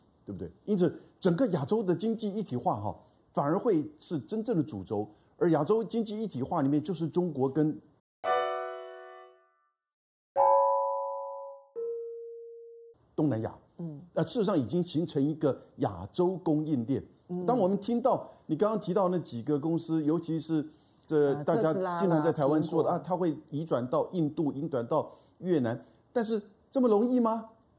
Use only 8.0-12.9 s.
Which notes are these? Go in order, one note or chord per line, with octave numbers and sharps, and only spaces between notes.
F#4 B4 D5 E5 F#5
C#5 F#5 G#5 A5 B5
A#4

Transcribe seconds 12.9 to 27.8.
东南亚。嗯，那事实上已经形成一个亚洲供应链。当我们听到你刚刚提到那几个公司，尤其是这大家经常在台湾说的啊，它会移转到印度，移转到越南，但是这么容易吗？